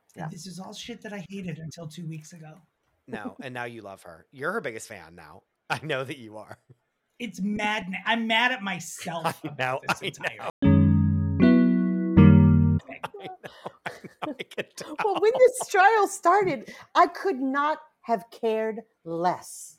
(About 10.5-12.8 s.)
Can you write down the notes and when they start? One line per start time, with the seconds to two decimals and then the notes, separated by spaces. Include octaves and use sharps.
10.62 F#2 D#3 G#3 C#4
11.40 F#3 B3 E4
12.17 F#2 D#3 G3 A#3